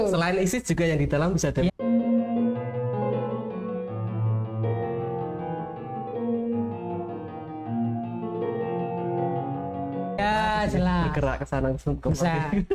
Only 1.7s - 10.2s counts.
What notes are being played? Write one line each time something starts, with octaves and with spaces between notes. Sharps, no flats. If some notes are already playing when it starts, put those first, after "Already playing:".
A#3 C5
A#3 C5
A#3 C5
B2 B4
B2
B2
G#3
C5
A3 B4
A3
F#3
F#3
A2
A2
A3
A2
F2 A#4
C3
F2
D#3
E3
A3
C3
A3
B4
A#3 A#4
A#3
G#2
F3
G2
D#3
D#3
D#3
A#2
A#2
F3
A3
A4
C3 A#4
F3
F3
C3
C#3 B4
C#3
F#2
C#3
F#3 B4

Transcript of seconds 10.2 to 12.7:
Ya, jelas. Bergerak ke sana ke bisa kemari.